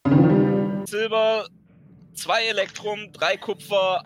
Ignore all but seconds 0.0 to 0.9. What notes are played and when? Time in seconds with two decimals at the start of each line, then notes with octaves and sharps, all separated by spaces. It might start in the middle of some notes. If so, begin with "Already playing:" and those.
0.05 C#3
0.11 D#3
0.17 F3
0.24 D#3
0.30 G3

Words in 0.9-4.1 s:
Silber, zwei Elektrum, drei Kupfer,